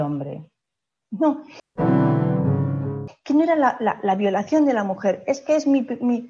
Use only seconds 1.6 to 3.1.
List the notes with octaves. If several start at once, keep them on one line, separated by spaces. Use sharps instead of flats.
B2 D3 E3 F#3 C4
G#2 C#3